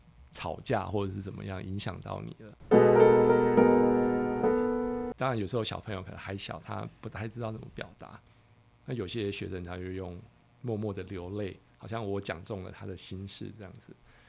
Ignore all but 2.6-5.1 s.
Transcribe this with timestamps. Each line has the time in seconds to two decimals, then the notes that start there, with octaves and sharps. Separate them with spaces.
2.71 B2 G#3 B3 A4
2.96 A#4
3.00 A4
3.29 A#4
3.57 B2 G#3 B3 A#4
4.43 B3 A4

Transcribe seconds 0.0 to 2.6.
吵架，或者是怎么样影响到你了？